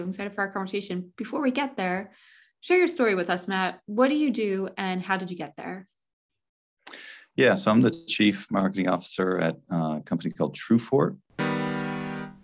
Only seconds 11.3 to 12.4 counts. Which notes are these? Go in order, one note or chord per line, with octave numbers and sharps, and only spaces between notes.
D#3 G3 B3